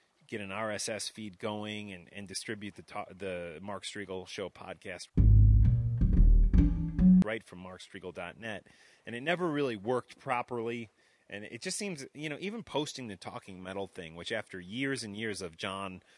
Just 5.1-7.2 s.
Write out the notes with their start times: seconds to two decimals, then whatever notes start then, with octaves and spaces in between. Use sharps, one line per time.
5.17 G#1 C#2
5.65 A#2
6.01 D1
6.13 D#1 D#2
6.54 E3 D4
6.99 F#3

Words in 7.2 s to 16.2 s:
right from markstrigl.net, and it never really worked properly and it just seems you know even posting the talking metal thing which after years and years of john